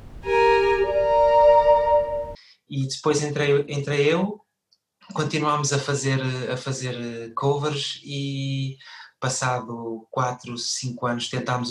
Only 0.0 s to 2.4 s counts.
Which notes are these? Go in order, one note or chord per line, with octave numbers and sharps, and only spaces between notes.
G4 A#4 G#5
A#4 D5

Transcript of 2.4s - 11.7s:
E depois entrei, entrei eu, continuámos a fazer, a fazer covers, e passado 4, 5 anos tentámos